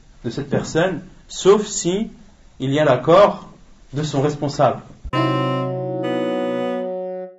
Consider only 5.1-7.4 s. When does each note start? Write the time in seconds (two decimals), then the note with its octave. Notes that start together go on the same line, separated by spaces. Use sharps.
5.13 C3 F#3 C4 D#4 E4
6.04 B3